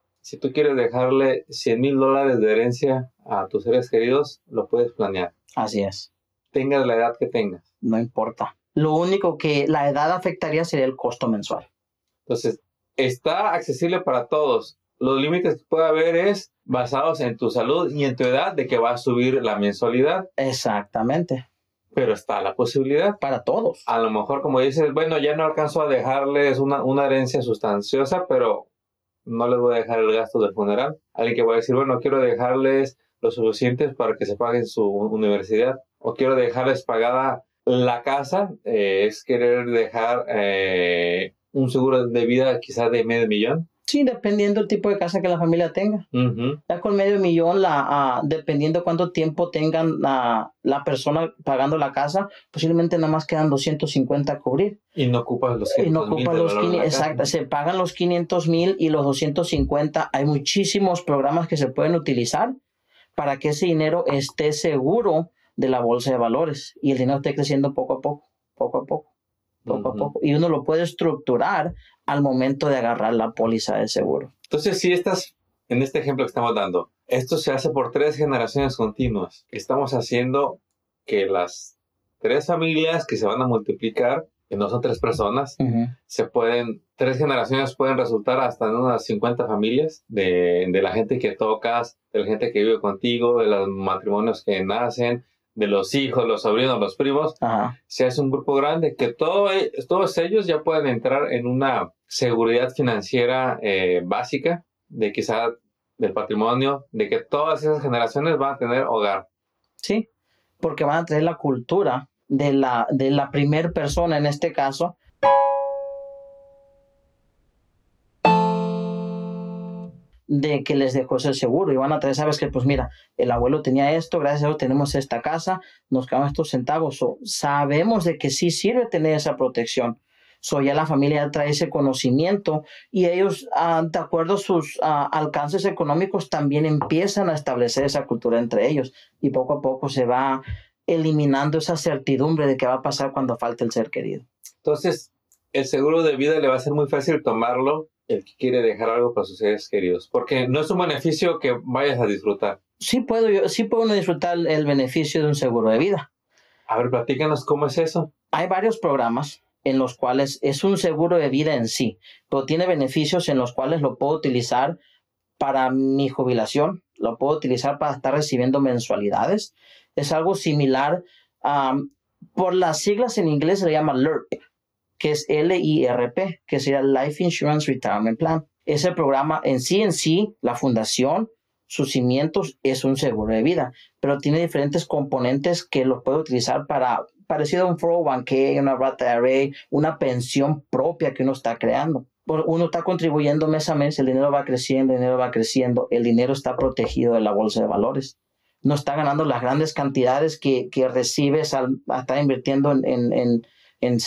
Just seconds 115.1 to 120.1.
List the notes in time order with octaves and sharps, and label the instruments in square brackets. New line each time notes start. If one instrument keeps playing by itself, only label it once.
[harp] C#5 G#5 B5
[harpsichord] F3 A3 [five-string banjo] A5